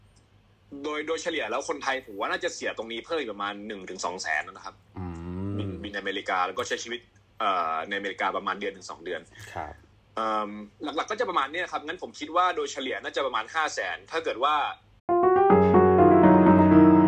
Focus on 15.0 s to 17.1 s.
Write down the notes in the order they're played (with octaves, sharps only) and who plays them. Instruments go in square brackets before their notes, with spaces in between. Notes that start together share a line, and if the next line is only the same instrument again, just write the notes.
[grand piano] F4
F#4
G4
[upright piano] F#2 [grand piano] G#4
[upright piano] F#2 [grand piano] F#4
[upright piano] D#3 [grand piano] F4
[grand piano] E4
[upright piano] F#3 [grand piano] D#4
[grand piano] E4
[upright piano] F#2 [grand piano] D#4
[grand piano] D#4
[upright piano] D#3 [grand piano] E4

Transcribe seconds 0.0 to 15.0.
โดยโดยเฉลี่ยแล้วคนไทยผมว่าน่าจะเสียตรงนี้เพิ่มอีกประมาณหนึ่งถึงสองแสนนะครับอืบินมบินอเมริกาแล้วก็ใช้ชีวิตเอ่อในอเมริกาประมาณเดือนถึงสองเดือนครับเอิ่มหลักๆก็จะประมาณเนี้ยครับงั้นผมคิดว่าโดยเฉลี่ยน่าจะประมาณห้าแสนถ้าเกิดว่า